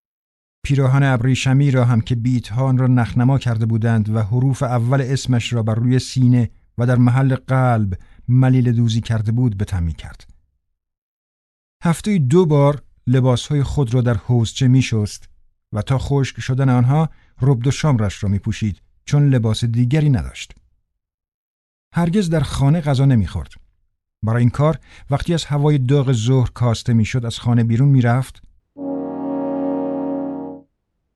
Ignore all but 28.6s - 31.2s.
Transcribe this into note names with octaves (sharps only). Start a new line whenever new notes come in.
F#2 D#3 A#3 C#4